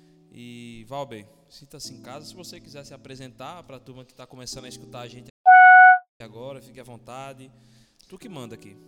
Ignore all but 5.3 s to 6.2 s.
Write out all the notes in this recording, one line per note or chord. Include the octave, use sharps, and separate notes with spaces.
F#5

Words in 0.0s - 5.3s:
E Valber, sinta-se em casa. Se você quiser se apresentar para a turma que está começando a escutar a gente